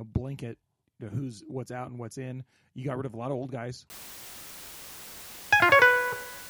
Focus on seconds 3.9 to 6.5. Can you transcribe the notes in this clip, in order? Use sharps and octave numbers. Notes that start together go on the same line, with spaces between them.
G#5
F4
C#5
B4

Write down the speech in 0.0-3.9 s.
blanket, you know, who's what's out and what's in. You got rid of a lot of old guys.